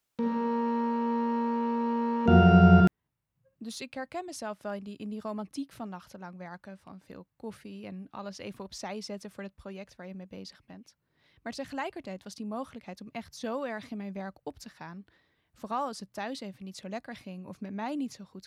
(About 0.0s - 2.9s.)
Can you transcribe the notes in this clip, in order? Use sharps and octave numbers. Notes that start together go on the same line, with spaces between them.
A#3
F2 F#3 F5